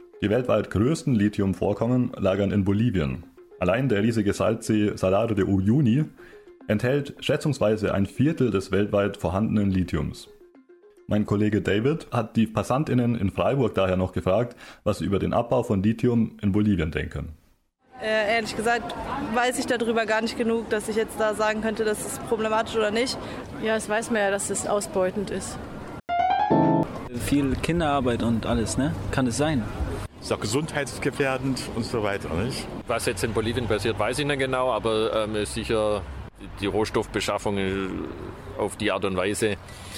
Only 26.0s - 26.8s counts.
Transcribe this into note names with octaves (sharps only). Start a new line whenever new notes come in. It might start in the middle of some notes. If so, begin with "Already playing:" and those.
F5
F#5
G5
G#5
C#3 E3 A3 C4 D#4 A5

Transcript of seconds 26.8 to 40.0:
Viel Kinderarbeit und alles, ne? Kann es sein? Ist auch gesundheitsgefährdend und so weiter. Nicht? Was jetzt in Bolivien passiert, weiß ich nicht genau, aber ähm, sicher die Rohstoffbeschaffung auf die Art und Weise,